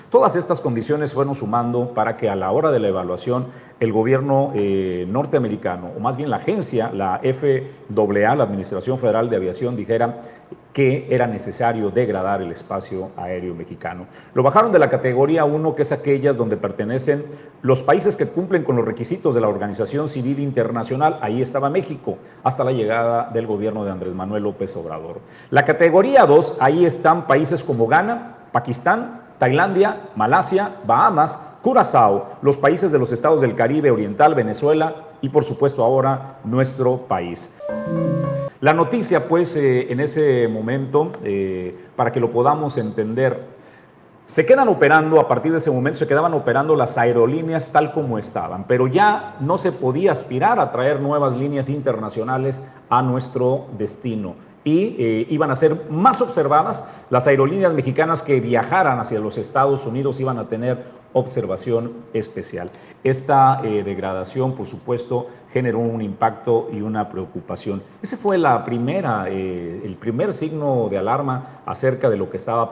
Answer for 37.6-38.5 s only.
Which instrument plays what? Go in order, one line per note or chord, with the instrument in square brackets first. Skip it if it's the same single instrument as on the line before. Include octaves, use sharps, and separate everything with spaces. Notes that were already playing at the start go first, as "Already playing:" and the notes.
Already playing: [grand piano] D5
[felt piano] A3 [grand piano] C5
[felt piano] E3
[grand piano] C#5
[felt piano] C#3
[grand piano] C#5